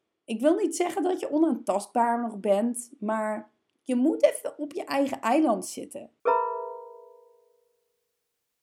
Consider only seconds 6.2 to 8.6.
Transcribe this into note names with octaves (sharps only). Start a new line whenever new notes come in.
G#4 A#4 B4 E5 A#5 B5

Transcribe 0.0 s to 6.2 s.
ik wil niet zeggen dat je onaantastbaar nog bent, maar je moet even op je eigen eiland zitten.